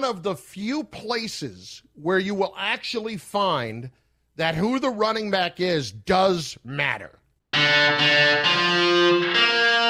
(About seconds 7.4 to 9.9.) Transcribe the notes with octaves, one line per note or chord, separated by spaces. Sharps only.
D3
D3
F3
A#3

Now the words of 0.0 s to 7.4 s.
of the few places where you will actually find that who the running back is does matter.